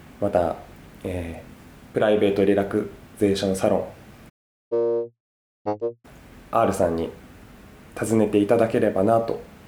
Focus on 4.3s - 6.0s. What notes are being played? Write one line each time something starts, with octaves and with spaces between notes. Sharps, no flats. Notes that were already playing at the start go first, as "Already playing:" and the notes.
A#2
G#2
A#2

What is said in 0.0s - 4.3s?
また、えープライベートリラクゼーションサロン